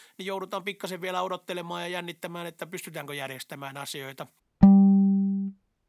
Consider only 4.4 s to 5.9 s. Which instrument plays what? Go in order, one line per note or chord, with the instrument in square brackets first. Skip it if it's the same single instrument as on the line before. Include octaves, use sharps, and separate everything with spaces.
[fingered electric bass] G3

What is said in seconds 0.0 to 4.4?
niin joudutaan pikkasen vielä odottelemaan ja jännittämään, että pystytäänkö alkoi järjestämään asioita.